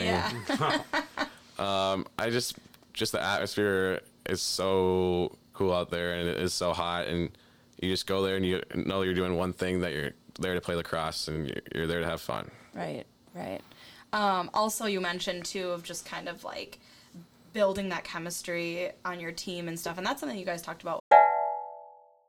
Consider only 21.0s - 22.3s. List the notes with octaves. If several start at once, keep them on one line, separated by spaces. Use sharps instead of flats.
B4 D5 E5 F#5 G#5 A5